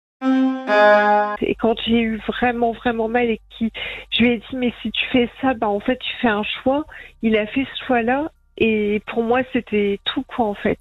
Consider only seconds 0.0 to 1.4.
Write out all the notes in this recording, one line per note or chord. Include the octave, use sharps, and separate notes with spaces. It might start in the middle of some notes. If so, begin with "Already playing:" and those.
C4
G#3